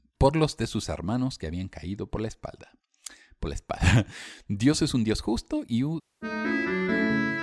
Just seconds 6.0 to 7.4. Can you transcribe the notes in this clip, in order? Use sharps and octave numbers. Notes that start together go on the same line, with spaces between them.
A3 D#4
C#4 E4 F4
F#3 D4
A3 C#4 E4
C#3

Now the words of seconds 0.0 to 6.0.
por los de sus hermanos que habían caído por la espalda por la espada. Dios es un Dios justo y,